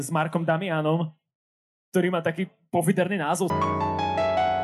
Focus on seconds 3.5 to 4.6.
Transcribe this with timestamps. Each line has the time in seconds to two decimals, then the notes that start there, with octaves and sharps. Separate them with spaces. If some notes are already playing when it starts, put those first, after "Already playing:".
Already playing: F#2 D#3 G#3 B5
3.61 C#6
3.80 A5
3.99 G#5
4.17 E5
4.37 F#5